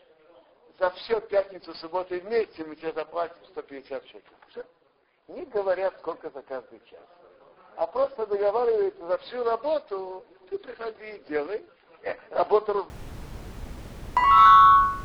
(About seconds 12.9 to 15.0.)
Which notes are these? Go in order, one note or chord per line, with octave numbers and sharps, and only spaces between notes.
B5
C#6
E6
C#6
F#6